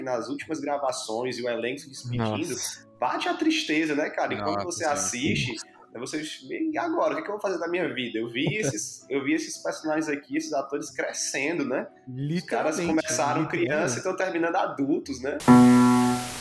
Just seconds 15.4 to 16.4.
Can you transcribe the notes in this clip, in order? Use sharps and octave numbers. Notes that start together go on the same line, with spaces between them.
B2